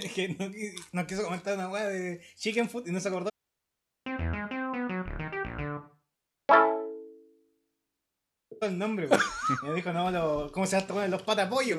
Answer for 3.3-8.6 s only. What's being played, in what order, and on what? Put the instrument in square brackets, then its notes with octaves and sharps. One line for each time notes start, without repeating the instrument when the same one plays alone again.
[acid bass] C4
E2
G#3
C4
B3
F#3
D1
D#3
G4
A#1
D3
[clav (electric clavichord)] C#4 E4 A4